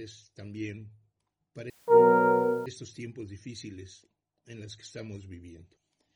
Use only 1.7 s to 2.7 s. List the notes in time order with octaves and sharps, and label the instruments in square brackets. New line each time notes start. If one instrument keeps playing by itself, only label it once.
[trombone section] B2 F#3 B3 A#4